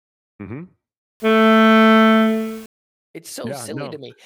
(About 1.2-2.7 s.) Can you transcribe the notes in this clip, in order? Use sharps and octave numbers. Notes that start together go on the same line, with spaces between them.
A3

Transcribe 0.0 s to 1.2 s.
Mm-hmm.